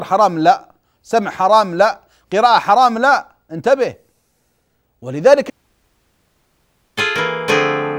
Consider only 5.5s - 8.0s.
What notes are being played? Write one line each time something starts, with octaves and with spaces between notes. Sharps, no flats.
F4 G#4 A4
E3 A#3
D3 F3 A3 C4 G#4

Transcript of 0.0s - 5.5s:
حرام لا سمع حرام لا قراءة حرام لا. انتبه. ولذلك